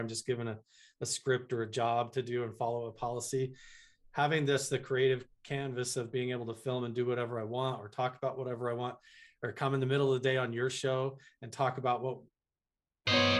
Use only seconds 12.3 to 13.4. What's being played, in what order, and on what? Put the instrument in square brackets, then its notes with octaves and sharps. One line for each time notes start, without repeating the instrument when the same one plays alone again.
[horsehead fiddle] B3 C#5 [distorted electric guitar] C5 D#5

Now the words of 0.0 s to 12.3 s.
I'm just given a, a script or a job to do and follow a policy. Having this, the creative canvas of being able to film and do whatever I want or talk about whatever I want or come in the middle of the day on your show and talk about what